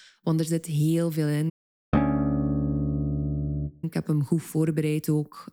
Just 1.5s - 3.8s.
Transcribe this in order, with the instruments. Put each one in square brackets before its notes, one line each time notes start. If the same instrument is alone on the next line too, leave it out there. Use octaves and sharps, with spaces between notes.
[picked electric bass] D2 G#3 C#4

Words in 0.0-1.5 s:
want er zit heel veel in.